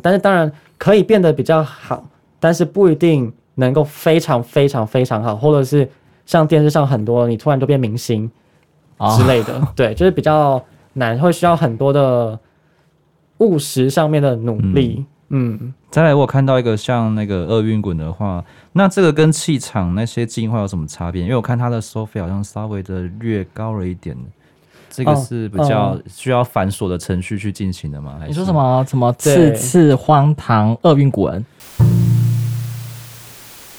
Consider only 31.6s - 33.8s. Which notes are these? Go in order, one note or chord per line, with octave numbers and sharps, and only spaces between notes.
A#2 D3 F3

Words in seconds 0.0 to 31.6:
但是当然可以变得比较好，但是不一定能够非常非常非常好，或者是像电视上很多你突然就变明星之类的，哦、对，就是比较难，会需要很多的务实上面的努力。嗯。嗯，再来，我有看到一个像那个厄运滚的话，那这个跟气场那些进化有什么差别？因为我看它的收费好像稍微的略高了一点，这个是比较需要繁琐的程序去进行的吗？还是你说什么什么次次荒唐厄运滚？